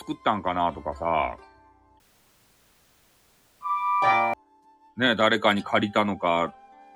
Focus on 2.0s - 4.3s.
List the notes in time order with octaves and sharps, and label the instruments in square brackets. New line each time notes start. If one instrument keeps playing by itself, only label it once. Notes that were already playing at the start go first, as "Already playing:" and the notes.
[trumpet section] B5 D6
[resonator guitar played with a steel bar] A#2 D5 G5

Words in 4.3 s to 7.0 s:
ね、誰かに借りたのか、